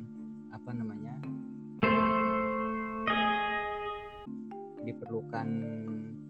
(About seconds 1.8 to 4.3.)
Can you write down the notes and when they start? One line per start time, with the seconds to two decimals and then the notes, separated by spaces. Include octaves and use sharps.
1.83 A3 C5
3.07 G#4 D#5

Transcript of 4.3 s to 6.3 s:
diperlukan